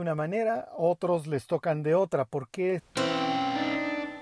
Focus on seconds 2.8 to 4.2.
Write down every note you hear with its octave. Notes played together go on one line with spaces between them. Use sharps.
E3 C4 C#4 B4
D4 D#4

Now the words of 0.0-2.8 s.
una manera, a otros les tocan de otra. ¿Por qué